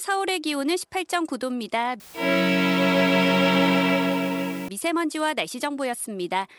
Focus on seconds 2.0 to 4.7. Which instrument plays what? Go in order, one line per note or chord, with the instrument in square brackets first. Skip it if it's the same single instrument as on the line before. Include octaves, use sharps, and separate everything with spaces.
[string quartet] C#3 F#3 C#4 E4 A#4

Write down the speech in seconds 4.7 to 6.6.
미세먼지와 날씨 정보였습니다.